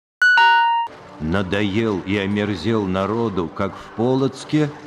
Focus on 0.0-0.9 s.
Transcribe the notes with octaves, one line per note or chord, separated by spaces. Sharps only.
F#6
A#5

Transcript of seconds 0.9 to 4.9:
надоел и омерзел народу как в Полоцке,